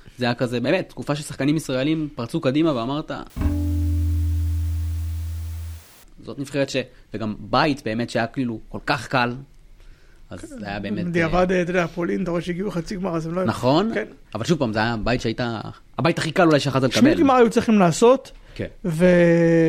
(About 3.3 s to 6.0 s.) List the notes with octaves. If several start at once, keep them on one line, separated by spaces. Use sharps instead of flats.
E2 D4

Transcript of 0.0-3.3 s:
זה היה כזה, באמת, תקופה ששחקנים ישראלים פרצו קדימה ואמרת,